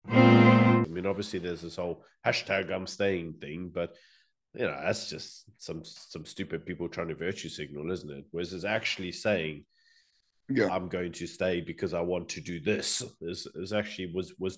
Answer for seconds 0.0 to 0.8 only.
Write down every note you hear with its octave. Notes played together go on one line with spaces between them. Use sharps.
A#2 G#3 B3 C4 F4 C5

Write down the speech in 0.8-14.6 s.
I mean, obviously there's this whole hashtag I'm staying thing, but you know that's just some some stupid people trying to virtue signal isn't it? Whereas it's actually saying yeah. i'm going to stay because i want to do this is, is actually was was